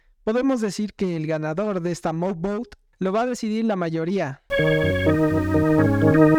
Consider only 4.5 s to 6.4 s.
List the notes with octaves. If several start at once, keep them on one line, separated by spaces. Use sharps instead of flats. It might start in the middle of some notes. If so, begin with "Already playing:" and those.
Already playing: C#5
D#3
F#2
D#3 D#4
F#2
D#3
G#2 C#4
D#3
D#4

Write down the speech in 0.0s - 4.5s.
podemos decir que el ganador de esta mob vote lo va a decidir la mayoría,